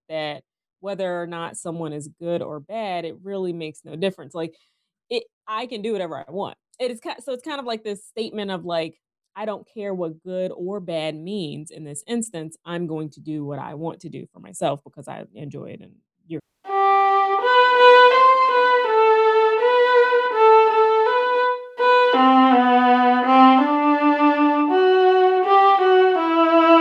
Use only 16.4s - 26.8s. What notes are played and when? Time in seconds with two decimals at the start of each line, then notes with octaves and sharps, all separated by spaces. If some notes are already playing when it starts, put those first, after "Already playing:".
16.68 G4
17.41 B4
17.77 B4
18.14 C5
18.51 B4
18.87 A4
19.60 B4
20.33 A4
20.70 A4
21.06 B4
21.79 B4
22.16 C4
22.52 B3
23.25 C4
23.62 D4
24.71 F#4
25.45 G4
25.81 F#4
26.17 E4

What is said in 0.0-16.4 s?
that whether or not someone is good or bad, it really makes no difference. Like it I can do whatever I want it is so it's kind of like this statement of like I don't care what good or bad means in this instance. I'm going to do what I want to do for myself because I enjoy it and you're